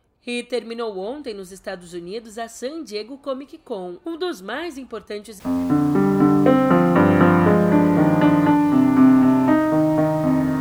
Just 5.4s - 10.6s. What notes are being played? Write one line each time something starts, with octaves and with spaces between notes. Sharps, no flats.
F2
D3
G3
D3
C4
F3
G2
F3
G#3
D4
D#3
D4
D4
C3
C3
C3
D#4
D#3
D#3
F2